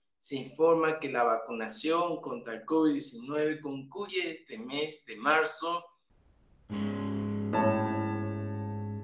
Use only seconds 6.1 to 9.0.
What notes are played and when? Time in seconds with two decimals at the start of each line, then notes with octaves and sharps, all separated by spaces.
6.70 G#2 G#3 C#4
7.53 A2 C#5 A5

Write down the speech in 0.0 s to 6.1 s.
Se informa que la vacunación contra el COVID-19 concluye este mes de marzo